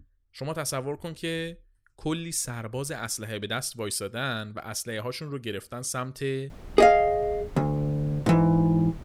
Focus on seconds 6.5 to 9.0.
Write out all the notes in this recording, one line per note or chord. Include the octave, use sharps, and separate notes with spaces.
G#4 D#5 F5
D2
G#2 E3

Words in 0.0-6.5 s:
شما تصور کن که کلی سرباز اسلحه به دست وایسادن و اسلحه هاشون رو گرفتن سمت